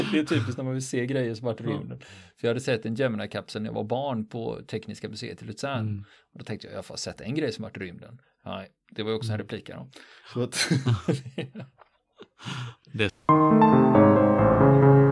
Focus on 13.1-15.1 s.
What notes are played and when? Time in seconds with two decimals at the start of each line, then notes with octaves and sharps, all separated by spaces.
13.29 D#3 C6
13.51 A3
13.61 A5
13.72 C3
13.95 G#2 C#5
14.16 G#2 C5
14.38 A1 C5
14.60 C#3
14.82 C#3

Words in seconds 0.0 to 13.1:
Det är typiskt när man vill se grejer som varit i rymden. För jag hade sett en Gemini-kapsel när jag var barn på Tekniska museet i Luzern. Mm. Och då tänkte jag, jag får sett en grej som varit i rymden. Nej, det var ju också en replika då. Så att, Det